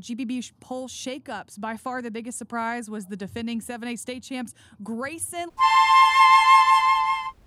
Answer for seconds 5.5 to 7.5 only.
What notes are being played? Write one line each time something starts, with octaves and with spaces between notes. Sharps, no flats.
A5 C6